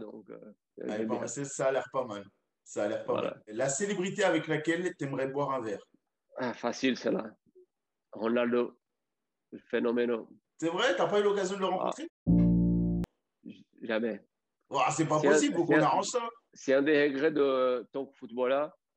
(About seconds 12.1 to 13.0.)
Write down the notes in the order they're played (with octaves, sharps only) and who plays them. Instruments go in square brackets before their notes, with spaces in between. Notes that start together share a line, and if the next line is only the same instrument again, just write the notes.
[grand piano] A#1 A#2 F3 A#3 D4